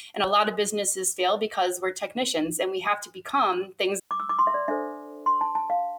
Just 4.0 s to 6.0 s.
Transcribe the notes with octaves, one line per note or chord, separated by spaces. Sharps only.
D6
E6
D6
C6
E5
D5
D4 A4 C5 E5
C6
A5
A5
F5